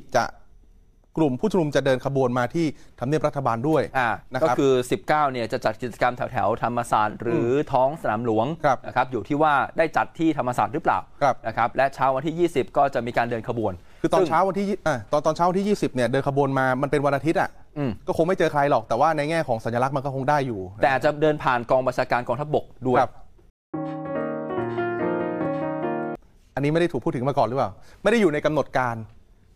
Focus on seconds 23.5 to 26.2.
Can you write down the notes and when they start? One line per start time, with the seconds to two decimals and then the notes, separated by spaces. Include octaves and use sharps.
23.74 D#3 C#4
24.05 C#4
24.15 A#3 D#4
24.50 F#4
24.57 A#2 F4
24.78 F4
24.99 F3 A#3 D#4
25.20 D#4
25.41 D#3 C#4
25.62 D#4
25.83 A#3 F4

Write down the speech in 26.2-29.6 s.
อันนี้ไม่ได้ถูกพูดถึงมาก่อนหรือเปล่าไม่ได้อยู่ในกำหนดการ